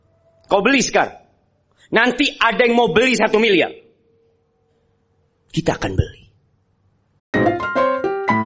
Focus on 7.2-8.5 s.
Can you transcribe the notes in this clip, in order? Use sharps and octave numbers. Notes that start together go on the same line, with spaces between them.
A1 G#2 B2 G#3 C4 A#6
F4 F5
C6 F6
C4 C5 C#5 C6
G4
A2 B5 B6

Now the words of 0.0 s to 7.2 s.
Kau beli sekarang. Nanti ada yang mau beli satu miliar kita akan beli.